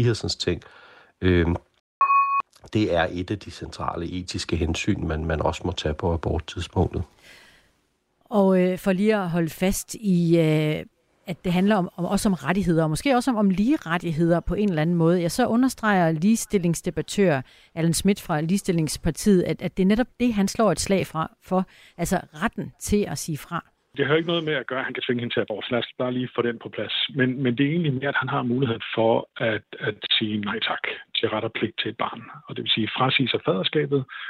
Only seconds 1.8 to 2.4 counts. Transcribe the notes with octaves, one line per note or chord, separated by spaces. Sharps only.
C#6